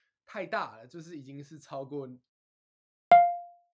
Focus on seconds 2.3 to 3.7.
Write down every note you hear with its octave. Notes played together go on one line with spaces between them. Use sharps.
F5